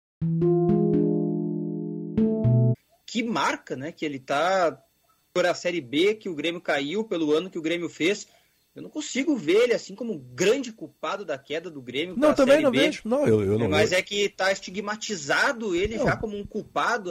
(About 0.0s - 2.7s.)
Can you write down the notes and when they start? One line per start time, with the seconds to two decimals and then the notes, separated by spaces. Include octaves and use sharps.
0.22 E3
0.42 F4
0.69 G#3
0.94 D4
2.18 A3
2.44 B2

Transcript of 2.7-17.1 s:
que marca, né, que ele tá por a Série B que o Grêmio caiu pelo ano que o Grêmio fez. Eu não consigo ver ele assim como um grande culpado da queda do Grêmio. Não, também Série não B. vejo. Não, eu, eu não Mas eu- é que tá estigmatizado ele já como um culpado,